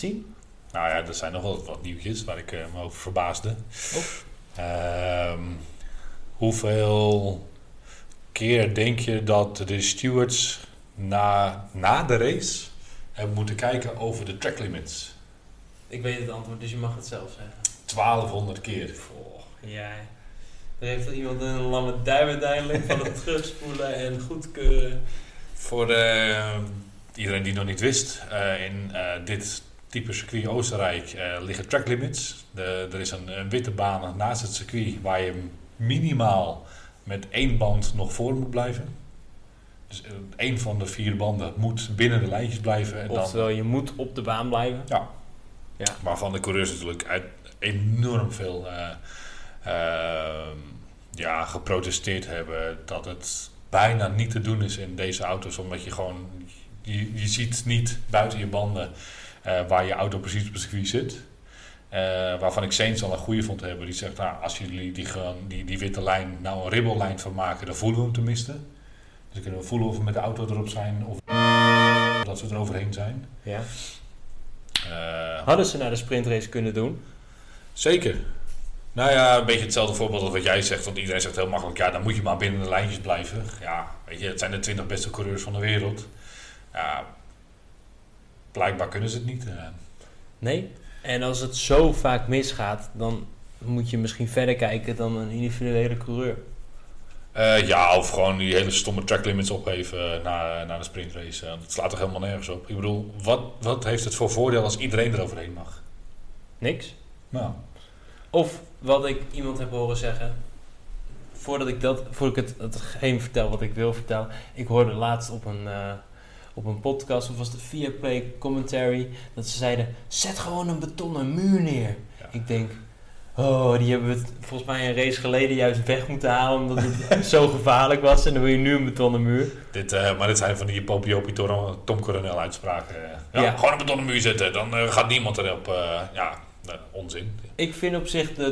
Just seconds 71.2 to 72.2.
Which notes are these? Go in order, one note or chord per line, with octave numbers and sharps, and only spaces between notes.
A#2 A#4 D5 D#5 A6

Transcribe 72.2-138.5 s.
dat we er overheen zijn. Ja. Eh, Hadden ze naar de sprintrace kunnen doen? Zeker. Nou ja, een beetje hetzelfde voorbeeld als wat jij zegt. Want iedereen zegt heel makkelijk, ja, dan moet je maar binnen de lijntjes blijven. Ja, weet je, het zijn de 20 beste coureurs van de wereld. Ja, blijkbaar kunnen ze het niet. Eh. Nee. En als het zo vaak misgaat, dan moet je misschien verder kijken dan een individuele coureur. Eh, ja, of gewoon die hele stomme track limits opgeven na, na de sprintrace. Eh, dat slaat toch helemaal nergens op. Ik bedoel, wat, wat heeft het voor voordeel als iedereen eroverheen mag? Niks. Nou, Of wat ik iemand heb horen zeggen. Voordat ik, dat, voordat ik het, hetgeen vertel wat ik wil vertellen. Ik hoorde laatst op een, eh, op een podcast, of was het Viaplay commentary, dat ze zeiden: zet gewoon een betonnen muur neer. Ja. Ik denk. Oh, die hebben we het volgens mij een race geleden juist weg moeten halen omdat het zo gevaarlijk was. En dan wil je nu een betonnen muur. dit, eh, maar dit zijn van die Popiopi Tom, Tom Coronel uitspraken. eh. Ja, Ja. Gewoon een betonnen muur zetten, dan eh, gaat niemand erop. ja, onzin. Ik vind op zich de,